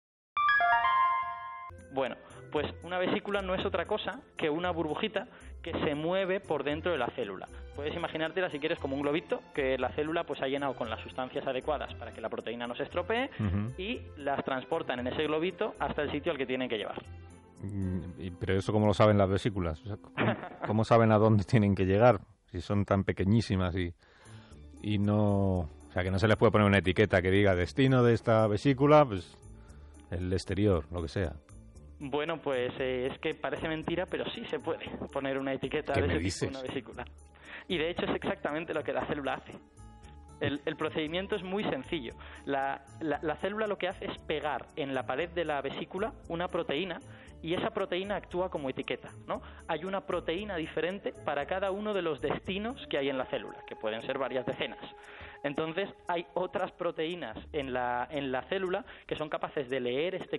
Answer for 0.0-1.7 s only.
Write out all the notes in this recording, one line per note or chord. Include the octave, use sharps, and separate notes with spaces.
D6
G#6
F5
A#5
C6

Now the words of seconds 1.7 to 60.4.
Bueno, pues una vesícula no es otra cosa que una burbujita que se mueve por dentro de la célula. Puedes imaginártela si quieres como un globito que la célula pues ha llenado con las sustancias adecuadas para que la proteína no se estropee y las transportan en ese globito hasta el sitio al que tienen que llevar. Mm, ¿Pero eso cómo lo saben las vesículas? ¿cómo, saben a dónde tienen que llegar? Si son tan pequeñísimas y, y no... O sea, que no se les puede poner una etiqueta que diga destino de esta vesícula, pues el exterior, lo que sea. Bueno, pues eh, es que parece mentira, pero sí se puede poner una etiqueta de ese tipo una vesícula. Y de hecho es exactamente lo que la célula hace. El, procedimiento es muy sencillo. La, la, célula lo que hace es pegar en la pared de la vesícula una proteína y esa proteína actúa como etiqueta. ¿no? Hay una proteína diferente para cada uno de los destinos que hay en la célula, que pueden ser varias decenas. Entonces hay otras proteínas en la, en la célula que son capaces de leer este